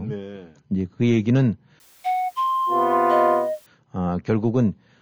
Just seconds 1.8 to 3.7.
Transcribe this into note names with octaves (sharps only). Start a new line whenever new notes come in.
F#5
C6
C3 B3 F4
D#5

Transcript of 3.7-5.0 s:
아, 결국은